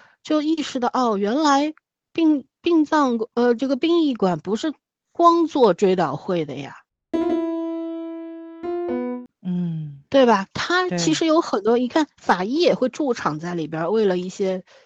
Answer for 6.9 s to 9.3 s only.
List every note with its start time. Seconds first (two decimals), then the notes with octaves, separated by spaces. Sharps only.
7.13 E4
7.21 F4
7.30 E4
8.63 F4
8.88 B3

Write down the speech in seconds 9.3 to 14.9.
嗯，对吧？他其实有很多，你看法医也会驻场在里边，为了一些。